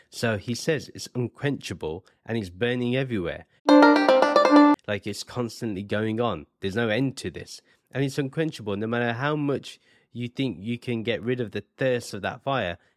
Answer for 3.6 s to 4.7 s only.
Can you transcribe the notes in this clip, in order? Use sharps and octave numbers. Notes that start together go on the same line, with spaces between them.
D4 C5
A#4
G4
C4
D4
D5
D4 C5
D5